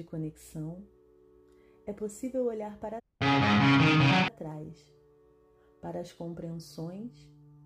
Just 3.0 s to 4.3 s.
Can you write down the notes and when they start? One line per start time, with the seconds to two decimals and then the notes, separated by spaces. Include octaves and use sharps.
3.22 C#3
3.41 G#2
3.60 C#3
3.80 D#3
4.00 C#3
4.10 F#3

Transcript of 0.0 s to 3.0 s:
conexão, é possível olhar para